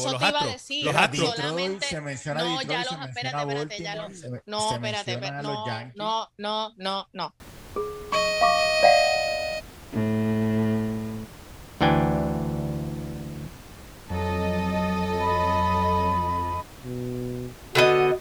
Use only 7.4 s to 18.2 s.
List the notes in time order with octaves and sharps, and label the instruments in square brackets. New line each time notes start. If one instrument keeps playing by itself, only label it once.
[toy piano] G#4
[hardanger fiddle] D#5 [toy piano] C#6
[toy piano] F5 C#6 D6
D5 F5 F#5
[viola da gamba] A2
[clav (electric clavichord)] D2 E3 D4 G5 G#5
[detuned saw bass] F2 [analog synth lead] F#3 [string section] A4 D#5
[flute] B5
[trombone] B2
[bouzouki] D3 B3 D#5 [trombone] F#4